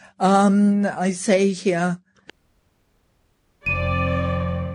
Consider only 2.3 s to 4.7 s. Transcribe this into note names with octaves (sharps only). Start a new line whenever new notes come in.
F1 D#3 F3 C4 D5 D#7